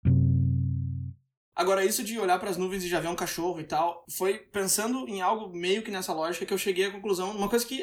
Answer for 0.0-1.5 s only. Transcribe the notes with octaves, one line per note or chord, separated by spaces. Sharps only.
F#2 C3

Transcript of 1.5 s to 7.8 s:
Agora isso de olhar para as nuvens e já ver um cachorro e tal, foi pensando em algo meio que nessa lógica que eu cheguei à conclusão, uma coisa que